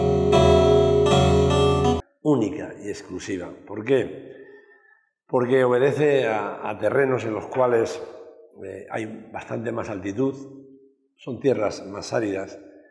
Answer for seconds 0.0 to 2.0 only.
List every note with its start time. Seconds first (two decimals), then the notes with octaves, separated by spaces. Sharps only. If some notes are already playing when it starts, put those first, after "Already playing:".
Already playing: E2 C#3 F#3
0.32 E2 C#3 F#3 E4
1.06 D4
1.11 E2 C#3 F#3 C#4
1.50 D4
1.85 B3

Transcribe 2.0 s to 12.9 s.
única y exclusiva. ¿Por qué? Porque obedece a, terrenos en los cuales eh, hay bastante más altitud, son tierras más áridas,